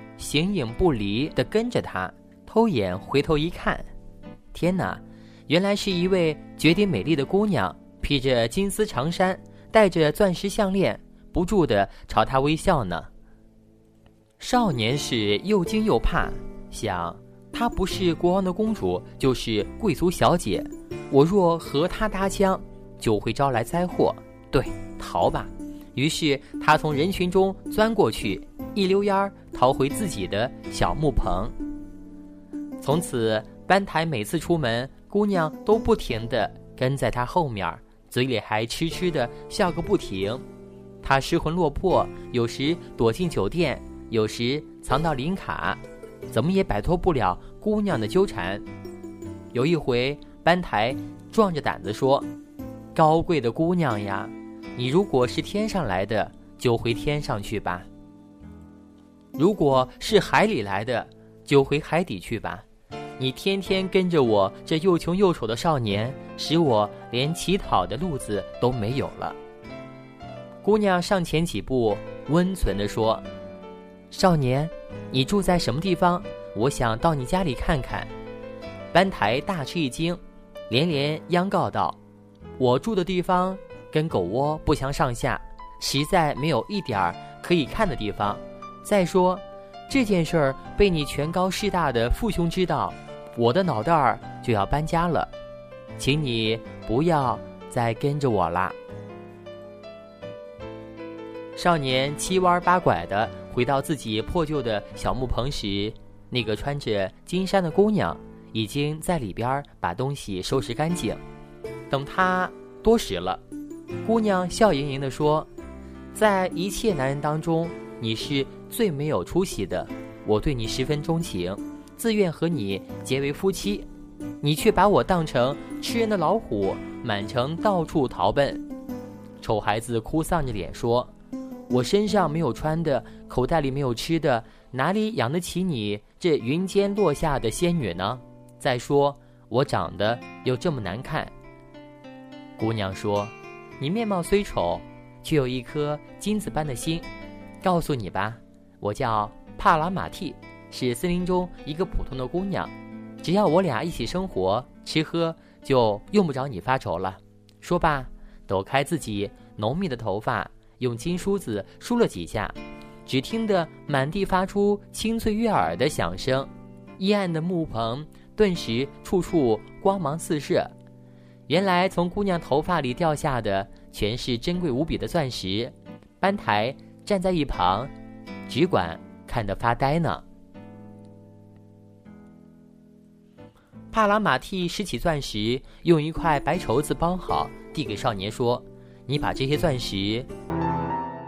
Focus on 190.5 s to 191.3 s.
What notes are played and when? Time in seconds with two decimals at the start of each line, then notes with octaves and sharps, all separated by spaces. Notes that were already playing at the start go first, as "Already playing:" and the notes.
Already playing: E2 C3 E3 A#5
190.61 A5
190.90 A#5